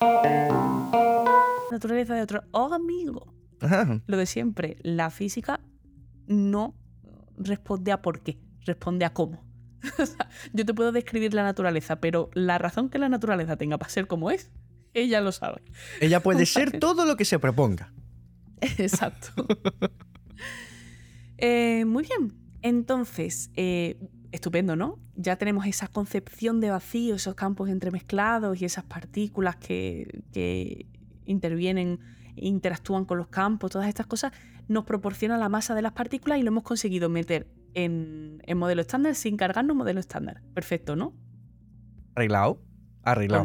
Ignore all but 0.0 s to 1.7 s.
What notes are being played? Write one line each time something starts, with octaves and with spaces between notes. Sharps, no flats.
A#3
D3
C2
A#3
B4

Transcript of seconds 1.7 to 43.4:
naturaleza de otro? Oh, amigo. Lo de siempre, la física no responde a por qué, responde a cómo. yo te puedo describir la naturaleza, pero la razón que la naturaleza tenga para ser como es, ella lo sabe. Ella puede ser todo lo que se proponga. Exacto. Eh, muy bien. Entonces, eh, estupendo, ¿no? Ya tenemos esa concepción de vacío, esos campos entremezclados y esas partículas que, que intervienen, interactúan con los campos, todas estas cosas, nos proporcionan la masa de las partículas y lo hemos conseguido meter en, modelo estándar sin cargarnos modelo estándar. Perfecto, ¿no? Arreglado. Arreglado.